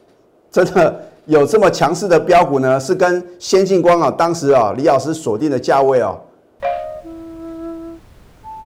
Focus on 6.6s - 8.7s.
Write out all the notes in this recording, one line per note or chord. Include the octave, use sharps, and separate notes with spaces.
C#5 D#5 F5
E4
A5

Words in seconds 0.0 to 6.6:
真的有这么强势的标股呢？是跟先进光啊，当时啊李老师锁定的价位啊